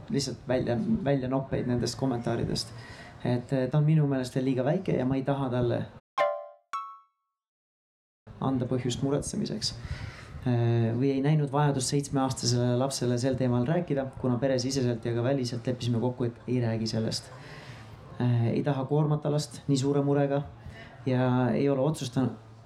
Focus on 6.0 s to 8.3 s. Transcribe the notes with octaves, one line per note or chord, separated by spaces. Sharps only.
D5 E5 F5 G5 C6
C#6 E6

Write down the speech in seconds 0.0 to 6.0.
lihtsalt välja, väljanoppeid nendest kommentaaridest. et eh, ta on minu meelest veel liiga väike ja ma ei taha talle